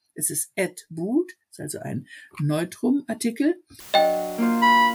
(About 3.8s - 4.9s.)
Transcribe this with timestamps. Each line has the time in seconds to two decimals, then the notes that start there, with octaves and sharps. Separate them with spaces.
3.94 F#3 D4 D#5 G5
4.38 A#3 F4 C5
4.62 B5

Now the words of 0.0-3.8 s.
Es ist et Bud, ist also ein Neutrum-Artikel.